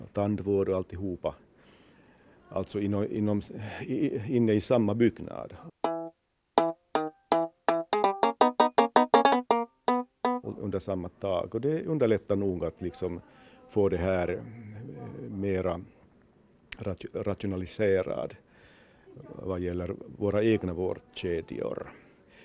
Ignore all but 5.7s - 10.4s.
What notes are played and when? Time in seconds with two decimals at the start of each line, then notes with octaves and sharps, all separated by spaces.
5.84 E3
6.58 E3
6.95 D#3
7.32 E3
7.68 E3
7.93 G#3
8.04 G3
8.23 A#3 C#4
8.41 B3 D#4
8.60 B3 D#4
8.78 A#3 C#4
8.96 B3 D#4
9.14 A#3 C#4
9.25 C#4
9.32 B3
9.51 A#3
9.88 B3
10.25 B3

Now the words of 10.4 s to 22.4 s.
under samma tak och det underlättar nog att liksom få det här eh, mera rationaliserad vad gäller våra egna vårdkedjor.